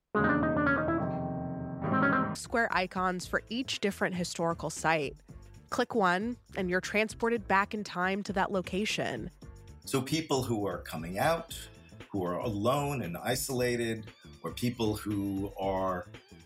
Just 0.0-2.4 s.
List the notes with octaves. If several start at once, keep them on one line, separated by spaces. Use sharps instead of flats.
E1 D#2 C#3 G#3
D#4
D4
D#4
D4
C#4
D#4
E4
F2 C3 D#3
A1 G#2 D#3 G3
C4
C#4
C4